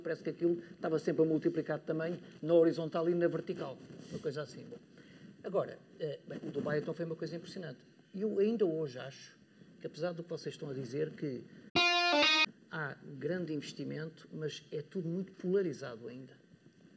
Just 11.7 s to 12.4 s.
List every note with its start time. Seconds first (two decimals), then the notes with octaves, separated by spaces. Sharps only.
11.76 F4
12.12 D4
12.22 D#4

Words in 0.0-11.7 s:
e parece que aquilo estava sempre a multiplicar de tamanho na horizontal e na vertical, uma coisa assim. Bom. Agora, eh, bem, o Dubai então foi uma coisa impressionante. E eu ainda hoje acho que, apesar do que vocês estão a dizer, que